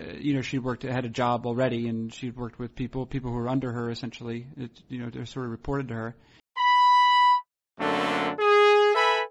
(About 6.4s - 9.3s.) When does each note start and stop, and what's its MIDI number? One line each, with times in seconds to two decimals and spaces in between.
6.57 7.35 83
7.79 8.30 42
7.79 8.30 50
7.79 8.30 57
7.79 8.30 58
7.79 8.30 60
7.79 8.30 62
8.39 8.91 68
8.95 9.22 69
8.95 9.22 71
8.95 9.22 76
8.95 9.22 80
8.95 9.22 83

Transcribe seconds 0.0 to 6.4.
you know, she'd worked had a job already, and she'd worked with people, people who were under her essentially. It, you know, they're sort of reported to her,